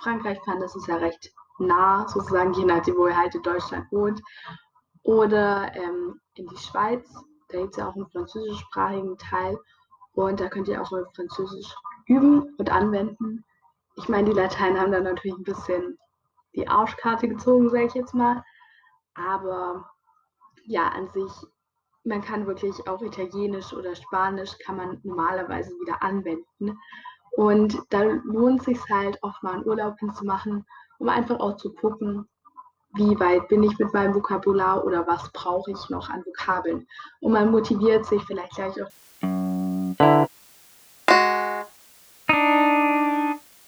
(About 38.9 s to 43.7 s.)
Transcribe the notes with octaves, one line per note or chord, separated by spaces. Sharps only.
F#2
D3 E4 B4 A#5
G#3 F#4
D4 D#4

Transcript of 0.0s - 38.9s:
Frankreich fahren, das ist ja recht nah, sozusagen, je nachdem, wo ihr halt in Deutschland wohnt. Oder ähm, in die Schweiz, da gibt es ja auch einen französischsprachigen Teil. Und da könnt ihr auch Französisch üben und anwenden. Ich meine, die Latein haben da natürlich ein bisschen die Arschkarte gezogen, sage ich jetzt mal. Aber ja, an sich man kann wirklich auch Italienisch oder Spanisch kann man normalerweise wieder anwenden. Und da lohnt es sich halt auch mal einen Urlaub hinzumachen, um einfach auch zu gucken, wie weit bin ich mit meinem Vokabular oder was brauche ich noch an Vokabeln. Und man motiviert sich vielleicht gleich auch